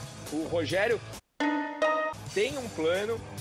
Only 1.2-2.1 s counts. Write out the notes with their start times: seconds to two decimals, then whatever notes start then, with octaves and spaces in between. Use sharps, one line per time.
1.40 D4 D#4
1.82 D#5 A#5